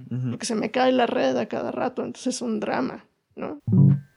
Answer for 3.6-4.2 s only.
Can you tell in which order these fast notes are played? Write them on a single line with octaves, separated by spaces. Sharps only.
A2 F#3 C#3